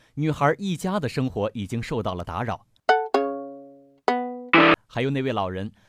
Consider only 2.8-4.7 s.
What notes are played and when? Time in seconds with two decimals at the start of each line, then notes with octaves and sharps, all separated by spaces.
2.89 A4 F#5
3.14 C#3 C#5
4.08 B3
4.54 E3 D4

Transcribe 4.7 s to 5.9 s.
还有那位老人，